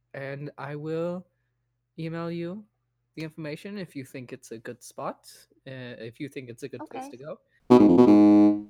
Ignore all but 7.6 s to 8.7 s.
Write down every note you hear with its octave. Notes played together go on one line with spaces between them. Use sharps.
B2
G#2
F2
B2
G#2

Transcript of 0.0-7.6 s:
and I will email you the information if you think it's a good spot. Uh, if you think it's a good place to go,